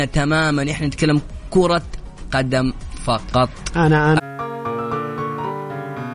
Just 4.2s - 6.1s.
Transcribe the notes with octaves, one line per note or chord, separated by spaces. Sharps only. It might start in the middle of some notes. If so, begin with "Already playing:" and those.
Already playing: C#3
A#3 D6
A#2 D6
E6
D3 D6
D3 C#6
A#5
G3 B5
C#3
B2